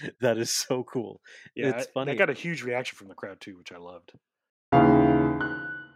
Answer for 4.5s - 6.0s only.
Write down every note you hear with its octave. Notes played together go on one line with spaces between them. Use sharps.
D#2 C#3 E3 F5
F#6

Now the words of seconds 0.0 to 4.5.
that is so cool!" Yeah, it's funny. I got a huge reaction from the crowd too, which I loved.